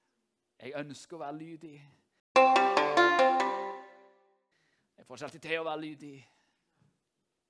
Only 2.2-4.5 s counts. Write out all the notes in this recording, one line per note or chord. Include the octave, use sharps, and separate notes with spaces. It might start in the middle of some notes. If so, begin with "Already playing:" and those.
C4
G3
D3
F4
C4
G3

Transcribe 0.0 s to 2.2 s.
Jeg ønsker å være lydig.